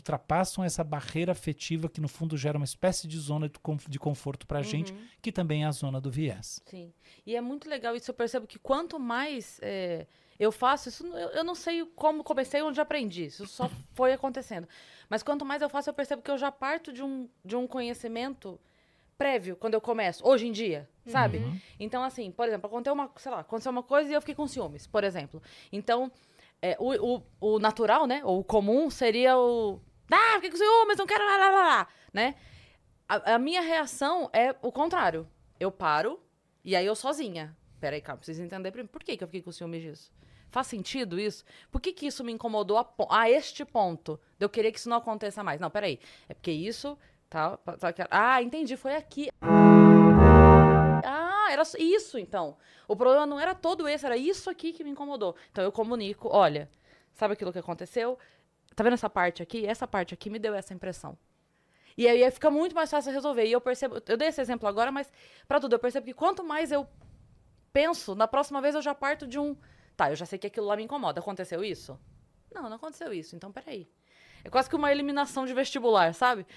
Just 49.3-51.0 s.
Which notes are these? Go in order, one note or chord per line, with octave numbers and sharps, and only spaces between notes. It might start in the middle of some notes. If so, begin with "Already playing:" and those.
E3 G#3
D#2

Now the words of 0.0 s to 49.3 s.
ultrapassam essa barreira afetiva que no fundo gera uma espécie de zona de conforto para a uhum. gente, que também é a zona do viés. Sim. E é muito legal isso, eu percebo que quanto mais é, eu faço, isso eu, eu não sei como comecei onde aprendi, isso só foi acontecendo. Mas quanto mais eu faço, eu percebo que eu já parto de um, de um conhecimento prévio quando eu começo, hoje em dia, sabe? Uhum. Então, assim, por exemplo, aconteceu uma, sei lá, aconteceu uma coisa e eu fiquei com ciúmes, por exemplo. Então, é, o, o, o natural, né, ou o comum seria o... Ah, fiquei com ciúmes, não quero lá, lá, lá, lá, né? A, a minha reação é o contrário. Eu paro e aí eu sozinha. Peraí, calma, preciso entender primeiro. Por que, que eu fiquei com ciúmes disso? Faz sentido isso? Por que, que isso me incomodou a, a, este ponto? De eu querer que isso não aconteça mais? Não, peraí. É porque isso Tá, tá, ah, entendi, foi aqui.